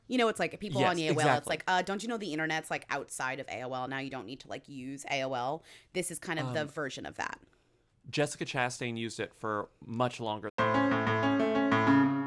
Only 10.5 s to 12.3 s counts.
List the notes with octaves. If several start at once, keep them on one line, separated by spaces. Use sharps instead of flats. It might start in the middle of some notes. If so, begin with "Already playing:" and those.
A2 C5
C#4
A2
A2
C#4
A3
C#4
A2
C#3
C#3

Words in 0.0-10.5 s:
You know, it's like people on Yes, AOL. It's like, uh, don't you know the internet's like outside of AOL now? You don't need to like use AOL. This is kind of the Um, version of that. Jessica Chastain used it for much longer